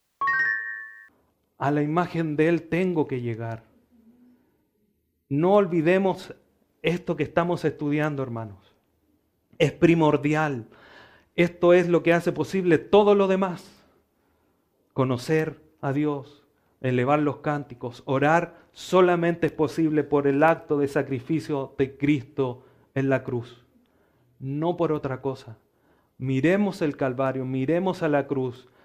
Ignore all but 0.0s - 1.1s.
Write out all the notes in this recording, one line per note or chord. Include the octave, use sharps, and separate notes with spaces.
C#6
A#6
G6
A#6
A6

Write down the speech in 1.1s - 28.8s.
a la imagen de Él tengo que llegar. No olvidemos esto que estamos estudiando, hermanos. Es primordial. Esto es lo que hace posible todo lo demás. Conocer a Dios, elevar los cánticos, orar, solamente es posible por el acto de sacrificio de Cristo en la cruz, no por otra cosa. Miremos el Calvario, miremos a la cruz.